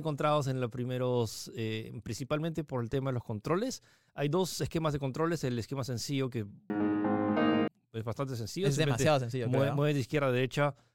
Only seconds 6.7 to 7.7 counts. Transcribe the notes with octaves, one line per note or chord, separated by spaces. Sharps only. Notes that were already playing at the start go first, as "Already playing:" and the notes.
Already playing: G#2 G#3
G#3
G#2 C4
G#3
A#3 D#4
D#4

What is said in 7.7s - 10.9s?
es bastante sencillo. Es demasiado sencillo. Mueve- creo. mueves de izquierda a derecha